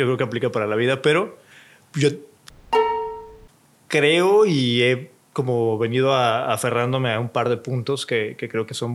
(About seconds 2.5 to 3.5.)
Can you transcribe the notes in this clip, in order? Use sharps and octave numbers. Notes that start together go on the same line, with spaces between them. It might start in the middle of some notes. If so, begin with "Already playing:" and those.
A4 A#5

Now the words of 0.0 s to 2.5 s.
yo creo que aplica para la vida, pero yo